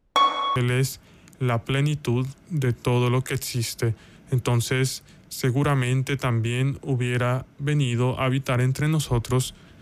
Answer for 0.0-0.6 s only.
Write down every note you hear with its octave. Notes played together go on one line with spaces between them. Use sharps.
C#6